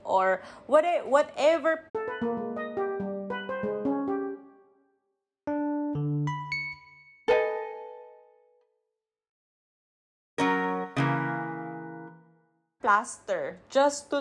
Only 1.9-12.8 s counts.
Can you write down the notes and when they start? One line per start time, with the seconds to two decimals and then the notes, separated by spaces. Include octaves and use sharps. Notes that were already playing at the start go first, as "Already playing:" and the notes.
1.95 A4
2.08 B4
2.22 A#3
2.37 G#3
2.56 D#5
2.77 G4
3.00 G3
3.30 B4
3.49 C5
3.63 G#3
3.85 C#4
4.08 G4
5.47 D4
5.95 D3
6.27 B5
6.52 C#7
7.28 A4 B4 D#5 G#5
10.38 F#3 C#4 A#4
10.96 C#3 E3 A#3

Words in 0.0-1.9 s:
or whatever